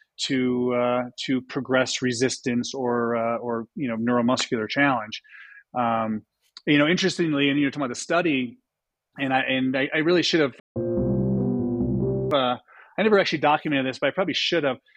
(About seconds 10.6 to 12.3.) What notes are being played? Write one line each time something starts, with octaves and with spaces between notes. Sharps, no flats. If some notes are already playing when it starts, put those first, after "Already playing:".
A#2 C5
C2
G3
B3
A#2
C2
G3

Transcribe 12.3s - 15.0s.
Uh, I never actually documented this, but I probably should have.